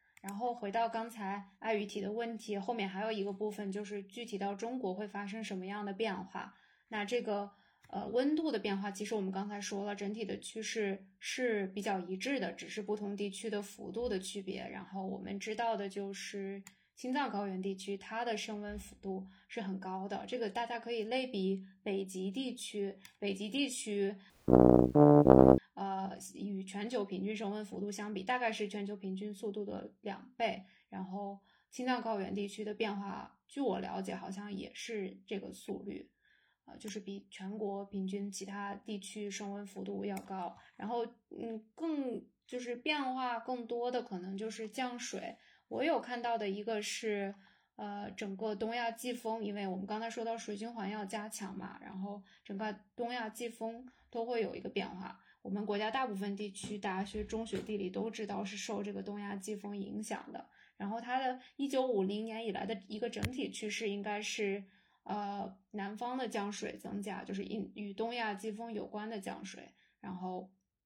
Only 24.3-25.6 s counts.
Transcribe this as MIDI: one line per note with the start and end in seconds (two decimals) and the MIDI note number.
24.47 24.83 35
24.95 25.22 50
25.25 25.53 36